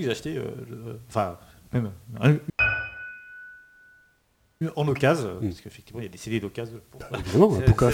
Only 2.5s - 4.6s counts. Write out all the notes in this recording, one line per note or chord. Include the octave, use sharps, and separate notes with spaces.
F#6 D#7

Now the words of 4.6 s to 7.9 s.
en occasion, Mm. parce qu'effectivement il y a des CD d'occasion. pour- Évidemment.